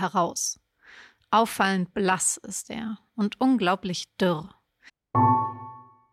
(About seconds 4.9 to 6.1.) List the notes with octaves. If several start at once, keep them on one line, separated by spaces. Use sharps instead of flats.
B2 A5 C#6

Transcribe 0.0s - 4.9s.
heraus. Auffallend blass ist er und unglaublich dürr.